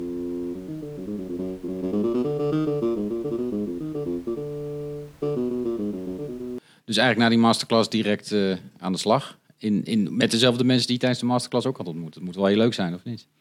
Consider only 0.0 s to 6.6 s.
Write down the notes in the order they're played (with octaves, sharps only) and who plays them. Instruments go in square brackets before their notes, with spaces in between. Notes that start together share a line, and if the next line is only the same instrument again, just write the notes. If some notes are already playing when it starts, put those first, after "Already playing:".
Already playing: [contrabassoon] F2
F#2
D#3
D3
F#2
G#2
F#2
F2
F#2
F2
F#2
F#2
G#2
A#2
B2
D3
D3
D#3
D3
A#2
G#2
A#2
D3
A#2
B2
G#2
F2
D#3
D3
F2
A#2
D3
D3
B2
B2
A#2
G#2
F#2
F#2
D3
B2
B2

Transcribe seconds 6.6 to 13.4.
Dus eigenlijk na die masterclass direct aan de slag. In, in, met dezelfde mensen die je tijdens de masterclass ook had ontmoet. Het moet wel heel leuk zijn, of niet?